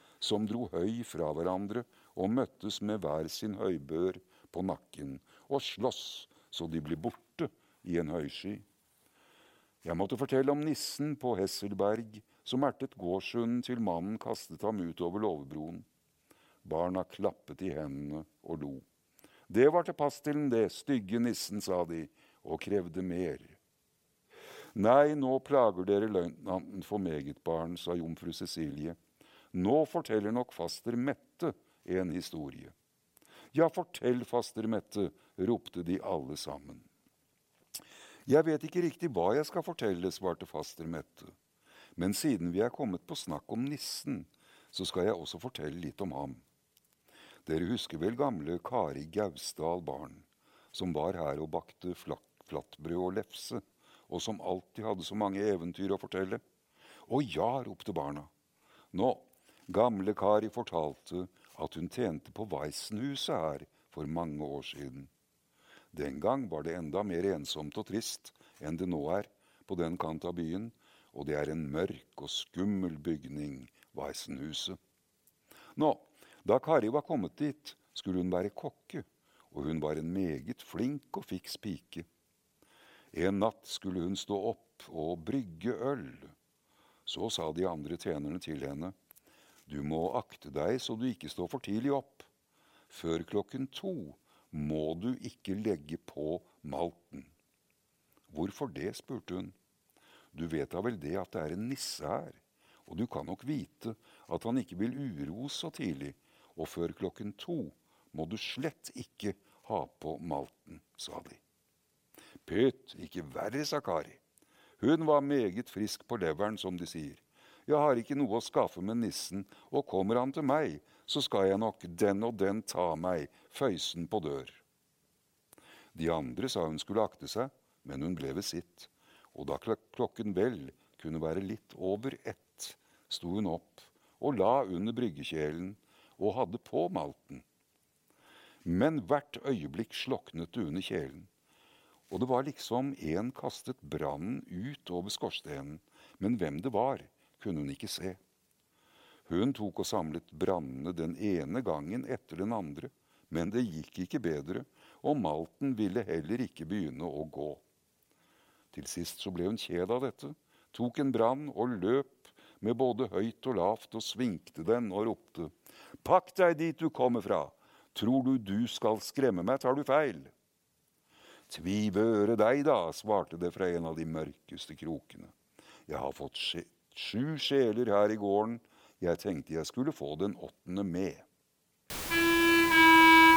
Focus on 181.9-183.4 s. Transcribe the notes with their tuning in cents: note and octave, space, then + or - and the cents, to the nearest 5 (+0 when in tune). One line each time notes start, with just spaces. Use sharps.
E4 +30
E4 -20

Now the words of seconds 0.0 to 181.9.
som dro høy fra hverandre og møttes med hver sin høybør på nakken og sloss så de ble borte i en høysky. Jeg måtte fortelle om nissen på Hesselberg som ertet gårdshunden til mannen kastet ham ut over låvebroen. Barna klappet i hendene og lo. Det var til den, det, stygge nissen, sa de, og krevde mer. Nei, nå plager dere løytnanten for meget, barn, sa jomfru Cecilie. Nå forteller nok faster Mette en historie. Ja, fortell, faster Mette, ropte de alle sammen. Jeg vet ikke riktig hva jeg skal fortelle, svarte faster Mette. Men siden vi er kommet på snakk om nissen, så skal jeg også fortelle litt om ham. Dere husker vel gamle Kari Gausdal barn, som var her og bakte flatbrød og lefse, og som alltid hadde så mange eventyr å fortelle? Å ja, ropte barna. Nå, gamle Kari fortalte at hun tjente på Weissenhuset her for mange år siden. Den gang var det enda mer ensomt og trist enn det nå er på den kant av byen, og det er en mørk og skummel bygning, Weissenhuset. Nå, da Kari var kommet dit, skulle hun være kokke, og hun var en meget flink og fiks pike. En natt skulle hun stå opp og brygge øl. Så sa de andre tjenerne til henne, du må akte deg så du ikke står for tidlig opp. Før klokken to må du ikke legge på malten. Hvorfor det, spurte hun. Du vet da vel det at det er en nisse her, og du kan nok vite at han ikke vil uroe så tidlig, og før klokken to må du slett ikke ha på malten, sa de. Pytt, ikke verre, sa Kari. Hun var meget frisk på leveren, som de sier. Jeg har ikke noe å skaffe med nissen, og kommer han til meg, så skal jeg nok den og den ta meg, føysen på dør. De andre sa hun skulle akte seg, men hun ble ved sitt, og da klokken vel kunne være litt over ett, sto hun opp og la under bryggekjelen og hadde på malten. Men hvert øyeblikk sloknet det under kjelen, og det var liksom en kastet brannen ut over skorstenen, men hvem det var, kunne hun ikke se. Hun tok og samlet brannene den ene gangen etter den andre, men det gikk ikke bedre, og malten ville heller ikke begynne å gå. Til sist så ble hun kjed av dette, tok en brann og løp med både høyt og lavt og svingte den og ropte. Pakk deg dit du kommer fra! Tror du du skal skremme meg, tar du feil. Tvi vøre deg, da, svarte det fra en av de mørkeste krokene. Jeg har fått sju sjeler her i gården, jeg tenkte jeg skulle få den åttende med.